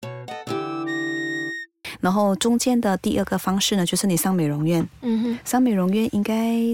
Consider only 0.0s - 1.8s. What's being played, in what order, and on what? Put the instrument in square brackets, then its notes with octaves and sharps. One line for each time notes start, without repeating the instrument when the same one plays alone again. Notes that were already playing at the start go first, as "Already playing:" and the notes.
[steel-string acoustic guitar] B2 [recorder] C#5
[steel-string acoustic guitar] A4 F#5 [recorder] D#5
[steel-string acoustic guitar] D3 E3 G4 [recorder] E6
[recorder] A#6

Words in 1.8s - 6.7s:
然后中间的第二个方式呢，就是你上美容院。嗯哼，上美容院应该